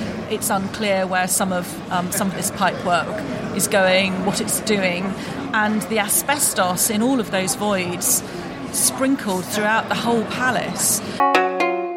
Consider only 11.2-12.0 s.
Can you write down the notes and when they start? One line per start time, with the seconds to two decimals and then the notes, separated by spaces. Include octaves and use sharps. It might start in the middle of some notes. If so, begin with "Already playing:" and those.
Already playing: C#4 F#4
11.35 F#3
11.60 F4